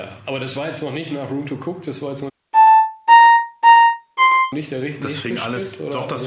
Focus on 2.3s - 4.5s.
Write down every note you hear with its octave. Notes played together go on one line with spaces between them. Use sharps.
A5
A#5
A#5
C6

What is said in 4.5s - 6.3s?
nicht der richtige das fing alles, Schritt, Doch, das also?